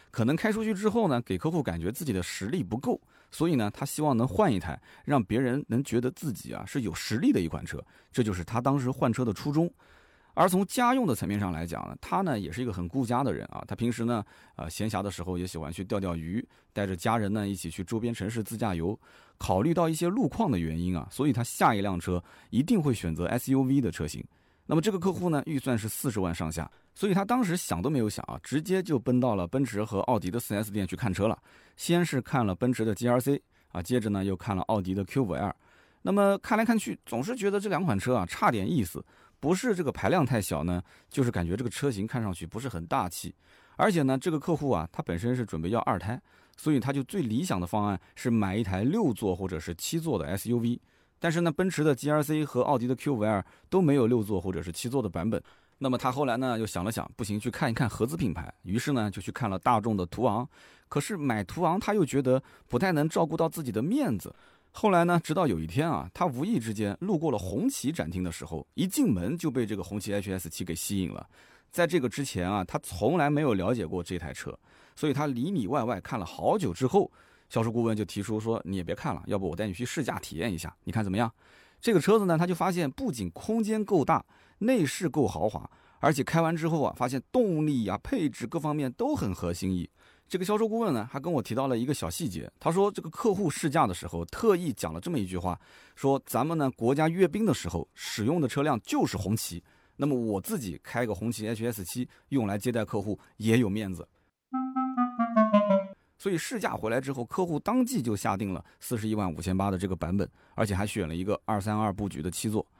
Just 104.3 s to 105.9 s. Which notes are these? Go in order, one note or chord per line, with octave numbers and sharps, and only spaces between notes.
C4
C4
B3
A#3
A3
G#3
G3